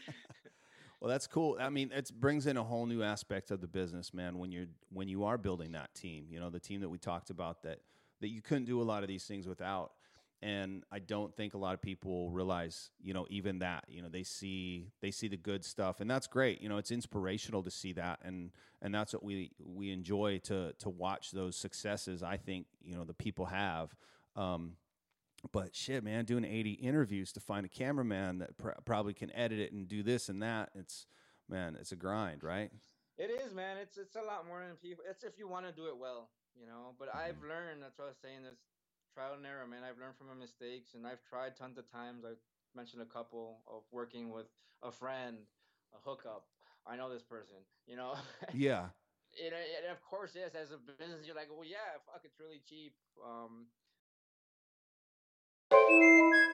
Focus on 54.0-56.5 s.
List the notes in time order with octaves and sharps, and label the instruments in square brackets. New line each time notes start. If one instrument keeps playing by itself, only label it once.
[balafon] A4 C5 E5 [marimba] C#5 C6 [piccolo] G5
[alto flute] E4 [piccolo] E7
[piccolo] C7
[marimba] D#5 B5
[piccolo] G#6